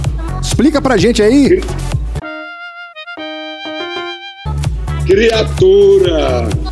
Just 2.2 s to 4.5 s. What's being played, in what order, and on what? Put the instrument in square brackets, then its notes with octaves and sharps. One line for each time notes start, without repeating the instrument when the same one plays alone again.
[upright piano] D#4 [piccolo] F5
[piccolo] D#5
F5
[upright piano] D#4 [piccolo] G5
[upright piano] D#4
F4
F4